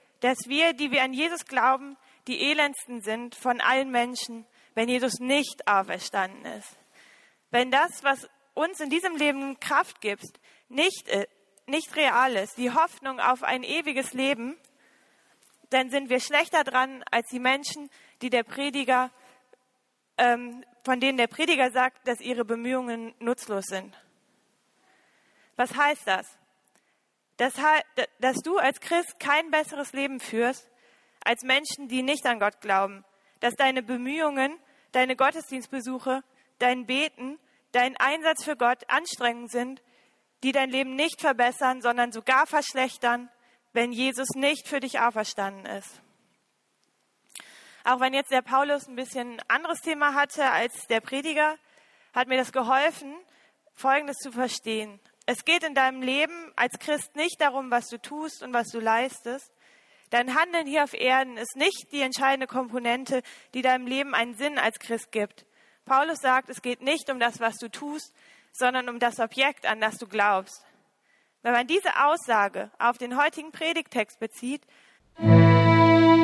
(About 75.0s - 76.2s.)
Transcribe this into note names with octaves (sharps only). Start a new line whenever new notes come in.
A2 E3 E4